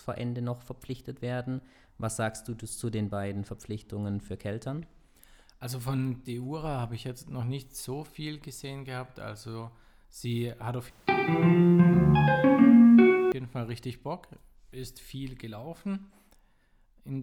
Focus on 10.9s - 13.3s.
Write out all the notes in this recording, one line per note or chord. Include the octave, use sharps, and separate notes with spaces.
G4
E3
F3
F3
D2
G#5
C5
C#4
A#3
F#4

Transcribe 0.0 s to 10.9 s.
vor Ende noch verpflichtet werden. Was sagst du zu den beiden Verpflichtungen für Keltern? Also von Deura habe ich jetzt noch nicht so viel gesehen gehabt. Also sie hat auf